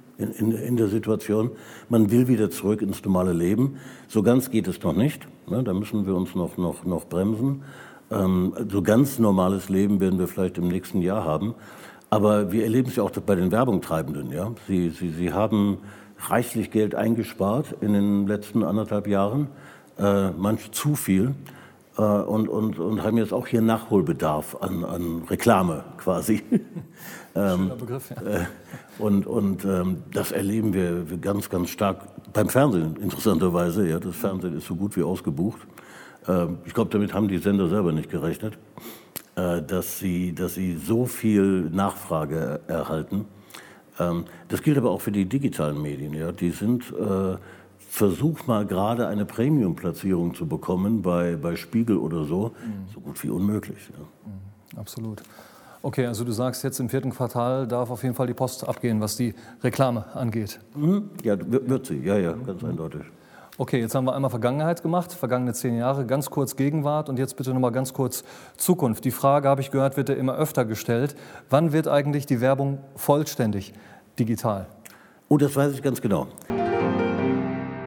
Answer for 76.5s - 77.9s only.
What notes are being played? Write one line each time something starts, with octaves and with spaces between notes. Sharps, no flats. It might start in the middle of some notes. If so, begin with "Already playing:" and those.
Already playing: A#1 A#2 G3 A#3 G4
F4
G4
A#4
G2 F3 C4 C5
A#4
C2 C3 G3 G4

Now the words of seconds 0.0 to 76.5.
in, in, in, der Situation. Man will wieder zurück ins normale Leben. So ganz geht es noch nicht. Ne? Da müssen wir uns noch, noch, noch bremsen. Ähm, so ganz normales Leben werden wir vielleicht im nächsten Jahr haben. Aber wir erleben es ja auch bei den Werbungtreibenden. Ja? Sie, sie, sie haben reichlich Geld eingespart in den letzten anderthalb Jahren, äh, manch zu viel, äh, und, und, und haben jetzt auch hier Nachholbedarf an, an Reklame quasi. ähm, Begriff, ja. äh, und und ähm, das erleben wir ganz, ganz stark beim Fernsehen, interessanterweise. Ja, das Fernsehen ist so gut wie ausgebucht. Ähm, ich glaube, damit haben die Sender selber nicht gerechnet, äh, dass sie, dass sie so viel Nachfrage erhalten. Ähm, das gilt aber auch für die digitalen Medien. Ja. Die sind, äh, versuch mal gerade eine Premium-Platzierung zu bekommen bei, bei Spiegel oder so, mhm. so gut wie unmöglich. Ja. Mhm, absolut. Okay, also du sagst jetzt im vierten Quartal darf auf jeden Fall die Post abgehen, was die Reklame angeht. Mhm. Ja, wird sie, ja, ja, ganz eindeutig. Okay, jetzt haben wir einmal Vergangenheit gemacht, vergangene zehn Jahre, ganz kurz Gegenwart und jetzt bitte nochmal ganz kurz Zukunft. Die Frage, habe ich gehört, wird ja immer öfter gestellt. Wann wird eigentlich die Werbung vollständig digital? Oh, das weiß ich ganz genau.